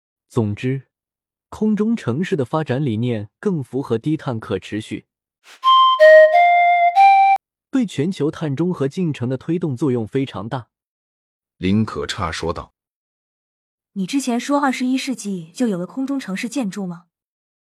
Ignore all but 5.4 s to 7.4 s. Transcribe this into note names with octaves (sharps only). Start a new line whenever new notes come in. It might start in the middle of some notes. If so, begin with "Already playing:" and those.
C6
D#5
F5
G5